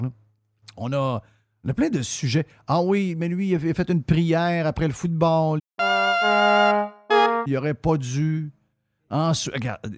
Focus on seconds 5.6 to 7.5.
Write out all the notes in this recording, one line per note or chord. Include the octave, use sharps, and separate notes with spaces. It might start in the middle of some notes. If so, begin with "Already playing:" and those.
G3 F5
G#3
A#3 G#4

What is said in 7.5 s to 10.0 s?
Il n'aurait pas dû. Ensuite, regarde,